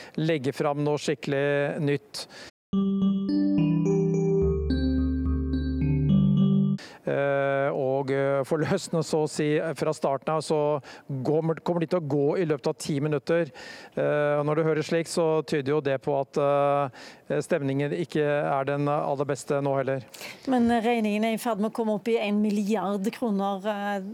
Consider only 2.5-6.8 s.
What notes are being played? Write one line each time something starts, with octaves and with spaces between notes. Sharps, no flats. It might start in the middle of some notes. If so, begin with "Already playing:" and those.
G3
G3
D4
E3
G4
G4
D2
C4
D2
D2
C4
D3
G3
G3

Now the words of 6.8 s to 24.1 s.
Eh, og forløsende så å si fra starten av, så kommer de til å gå i løpet av ti minutter. Eh, når du hører slik, så tyder jo det på at stemningen ikke er den aller beste nå heller. Men regningen er i ferd med å komme opp i en milliard kroner.